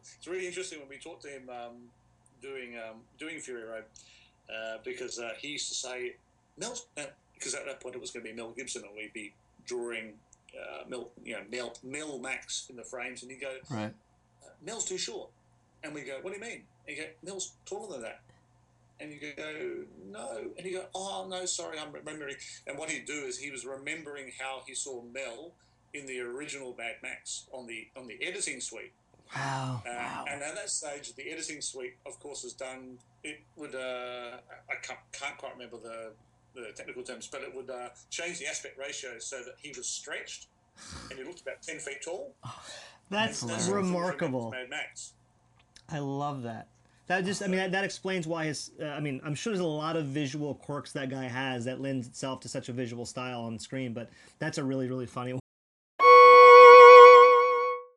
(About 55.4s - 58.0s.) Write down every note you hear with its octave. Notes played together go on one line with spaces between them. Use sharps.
B4 C#6